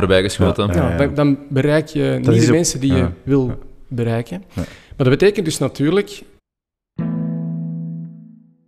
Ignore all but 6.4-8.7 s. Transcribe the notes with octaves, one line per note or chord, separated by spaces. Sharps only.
E3 A3 B3